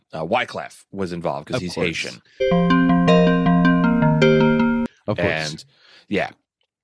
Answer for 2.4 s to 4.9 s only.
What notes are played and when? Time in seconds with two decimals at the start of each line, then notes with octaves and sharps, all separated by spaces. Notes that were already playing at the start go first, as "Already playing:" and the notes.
Already playing: G4 C5
2.51 F3
2.70 C4
2.89 F3
3.08 F3 A#4 D#5
3.27 C4
3.46 F3
3.65 C4
3.84 A#3
4.02 D#3
4.22 A#3 G4 C5
4.40 A#3
4.59 A#3